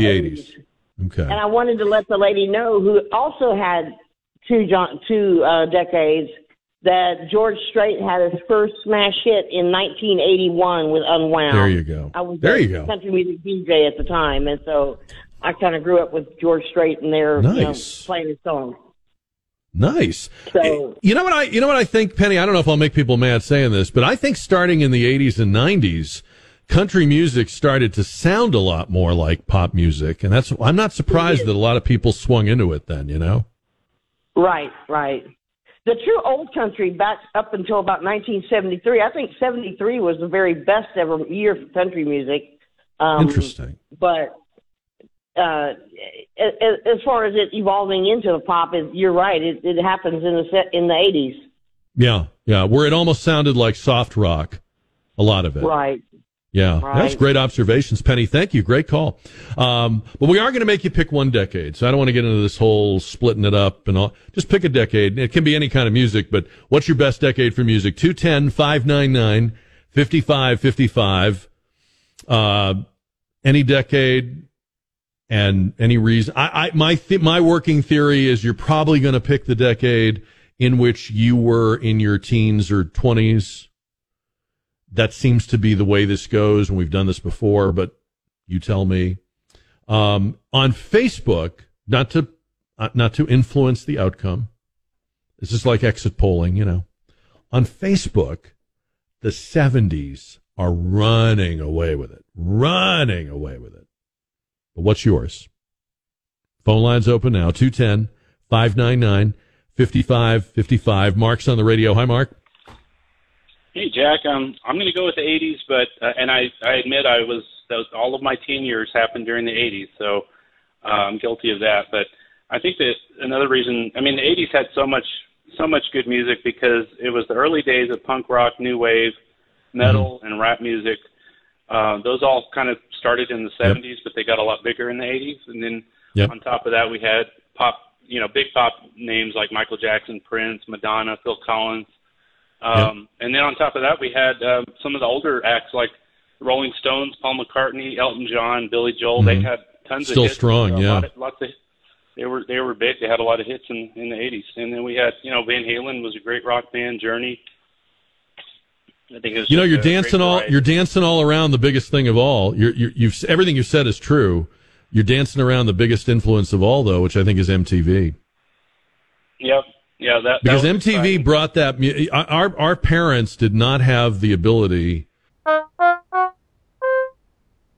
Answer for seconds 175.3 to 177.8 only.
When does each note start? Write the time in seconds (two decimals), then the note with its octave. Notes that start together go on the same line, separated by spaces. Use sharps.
175.46 D#4
175.80 F4
176.13 F#4
176.82 C5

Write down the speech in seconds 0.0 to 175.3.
the eighties. Okay. And I wanted to let the lady know who also had two two uh, decades that George Strait had his first smash hit in 1981 with Unwound. There you go. I was There a you go. country music DJ at the time, and so I kind of grew up with George Strait and their you know, playing his songs. Nice. So eh, You know what I you know what I think, Penny? I don't know if I'll make people mad saying this, but I think starting in the 80s and 90s, country music started to sound a lot more like pop music, and that's I'm not surprised that a lot of people swung into it then, you know. Right, right. The true old country back up until about 1973. I think 73 was the very best ever year for country music. Um, Interesting. But uh, as, far as it evolving into the pop, it, you're right. It, it happens in the set in the 80s. Yeah, yeah, where it almost sounded like soft rock, a lot of it. Right. Yeah, Right. that's great observations, Penny. Thank you. Great call. Um, but we are going to make you pick one decade. So I don't want to get into this whole splitting it up and all. Just pick a decade. It can be any kind of music, but what's your best decade for music? 210 599 5555. Uh, any decade and any reason. I, I my, th- my working theory is you're probably going to pick the decade in which you were in your teens or 20s that seems to be the way this goes, and we've done this before, but you tell me. Um, on Facebook, not to uh, not to influence the outcome. This is like exit polling, you know. On Facebook, the 70s are running away with it, running away with it. But what's yours? Phone lines open now 210 599 5555. Mark's on the radio. Hi, Mark. Hey Jack, um, I'm going to go with the '80s, but uh, and I I admit I was, was all of my teen years happened during the '80s, so uh, I'm guilty of that. But I think that another reason, I mean, the '80s had so much so much good music because it was the early days of punk rock, new wave, metal, and rap music. Uh, those all kind of started in the '70s, but they got a lot bigger in the '80s, and then Yep. on top of that, we had pop, you know, big pop names like Michael Jackson, Prince, Madonna, Phil Collins. Um, And then on top of that, we had um, some of the older acts like Rolling Stones, Paul McCartney, Elton John, Billy Joel. They Mhm. had tons Still of hits. strong, yeah. Lot of, lots of, they were they were big. They had a lot of hits in in the '80s. And then we had you know Van Halen was a great rock band. Journey. I think it was You know, you're dancing all variety. you're dancing all around the biggest thing of all. You're, you're you've everything you said is true. You're dancing around the biggest influence of all, though, which I think is MTV. Yep. Yeah. That Because that was MTV brought that. Our our parents did not have the ability